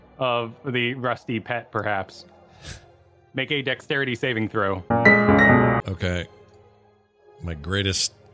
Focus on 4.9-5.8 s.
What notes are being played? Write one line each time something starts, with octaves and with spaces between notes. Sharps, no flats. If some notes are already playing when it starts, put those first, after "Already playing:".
Already playing: A#2
G#3 B6
C#2
A#6
B2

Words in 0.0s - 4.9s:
of the rusty pet, perhaps. Make a dexterity saving throw.